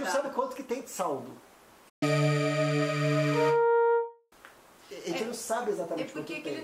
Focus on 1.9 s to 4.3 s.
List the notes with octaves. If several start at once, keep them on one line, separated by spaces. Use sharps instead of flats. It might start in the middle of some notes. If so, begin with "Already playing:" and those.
D3 D#5 D7
A#4